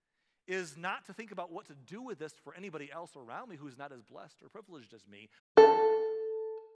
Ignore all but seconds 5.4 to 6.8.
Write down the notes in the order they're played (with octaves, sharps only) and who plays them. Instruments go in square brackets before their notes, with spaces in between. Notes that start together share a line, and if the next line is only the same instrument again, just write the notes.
[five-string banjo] A4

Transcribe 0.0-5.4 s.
is not to think about what to do with this for anybody else around me who's not as blessed or privileged as me.